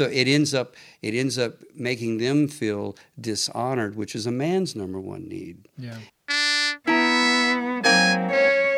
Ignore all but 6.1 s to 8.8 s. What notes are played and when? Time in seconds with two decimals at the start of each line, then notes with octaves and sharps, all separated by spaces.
6.29 D4
6.87 B3 E4 E5 A#5
7.84 G#2 F#3 A#3 C4 G#5
8.32 C#4 C#5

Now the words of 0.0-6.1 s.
it ends up it ends up making them feel dishonored, which is a man's number one need, Yeah,